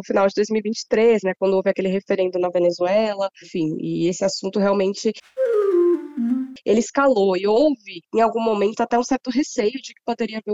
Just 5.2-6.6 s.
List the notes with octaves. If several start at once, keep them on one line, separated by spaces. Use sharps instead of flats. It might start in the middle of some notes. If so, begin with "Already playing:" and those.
C5
A#4
G#4
G4
F4
D4
A#3
C4